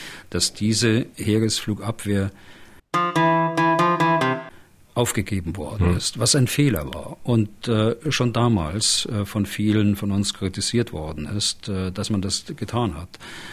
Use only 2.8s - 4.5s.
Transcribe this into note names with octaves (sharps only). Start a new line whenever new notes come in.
F3
E3
E3
F3
E3
C3